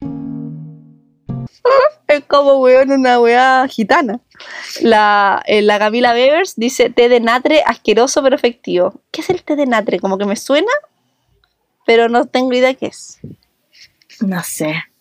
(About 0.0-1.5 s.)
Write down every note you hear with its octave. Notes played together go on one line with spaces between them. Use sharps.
D#3 A#3 C#4
C3 F3 A#3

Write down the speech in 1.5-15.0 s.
Es como, weón, una weá gitana. La, eh, la Camila Bevers dice té de natre asqueroso pero efectivo. ¿Qué es el té de natre? Como que me suena, pero no tengo idea qué es. No sé,